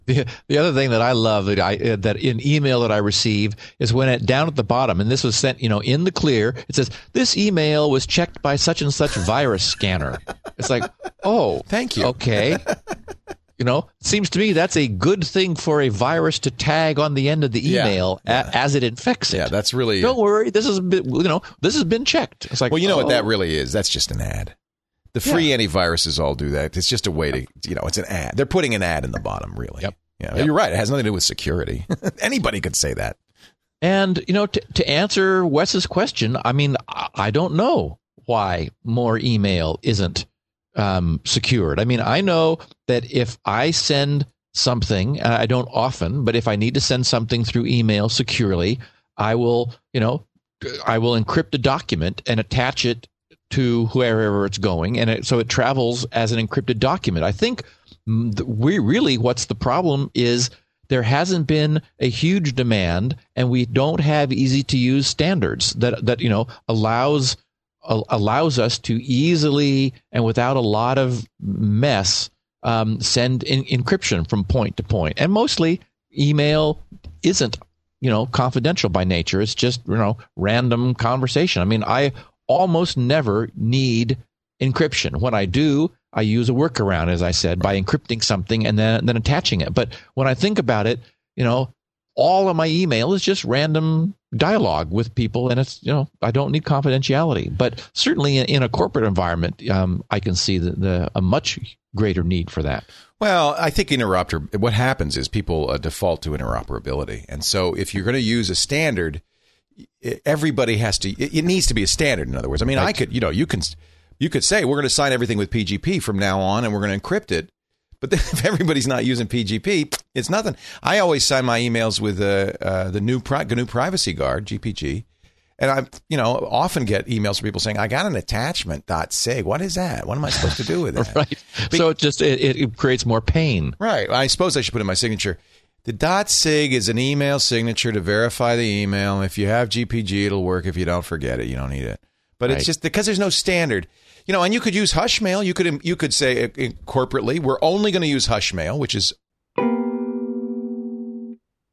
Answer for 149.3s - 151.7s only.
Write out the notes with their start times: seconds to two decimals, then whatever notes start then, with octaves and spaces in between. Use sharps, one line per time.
149.58 A#3 B3 G4 B4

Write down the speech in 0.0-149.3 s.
The, the other thing that I love that I uh, that in email that I receive is when it down at the bottom, and this was sent, you know, in the clear. It says this email was checked by such and such virus scanner. It's like, oh, thank you. Okay, you know, seems to me that's a good thing for a virus to tag on the end of the email yeah, yeah. A, as it infects it. Yeah, that's really. Don't worry, this is you know, this has been checked. It's like, well, you know oh. what that oh. really is? That's just an ad. The free yeah. antiviruses all do that. It's just a way to, you know, it's an ad. They're putting an ad in the bottom, really. Yep. Yeah, yep. you're right. It has nothing to do with security. Anybody could say that. And you know, to, to answer Wes's question, I mean, I don't know why more email isn't um, secured. I mean, I know that if I send something, I don't often, but if I need to send something through email securely, I will, you know, I will encrypt a document and attach it to wherever it's going, and it, so it travels as an encrypted document. I think we really what's the problem is there hasn't been a huge demand and we don't have easy to use standards that that you know allows allows us to easily and without a lot of mess um, send in, encryption from point to point. And mostly email isn't you know confidential by nature. It's just you know random conversation. I mean i almost never need encryption. When i do I use a workaround, as I said, by encrypting something and then then attaching it. But when I think about it, you know, all of my email is just random dialogue with people, and it's you know I don't need confidentiality. But certainly in, in a corporate environment, um, I can see the, the, a much greater need for that. Well, I think interoper. What happens is people uh, default to interoperability, and so if you're going to use a standard, everybody has to. It, it, needs to be a standard. In other words, I mean, right. I could, you know, you can you could say we're going to sign everything with PGP from now on, and we're going to encrypt it. But then if everybody's not using PGP, it's nothing. I always sign my emails with uh, uh, the new pri- GNU Privacy Guard (GPG), and I, you know, often get emails from people saying, "I got an attachment .sig. What is that? What am I supposed to do with that?" right. But, so it just it, it creates more pain. Right. I suppose I should put in my signature. The .sig is an email signature to verify the email. If you have GPG, it'll work. If you don't, forget it. You don't need it. But right. it's just because there's no standard you know, and you could use Hushmail. You could you could say uh, corporately, we're only going to use Hushmail, which is